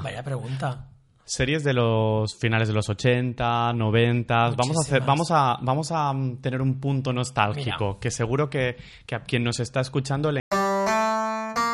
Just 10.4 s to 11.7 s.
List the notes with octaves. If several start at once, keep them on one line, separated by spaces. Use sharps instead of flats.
G3
A3
A#3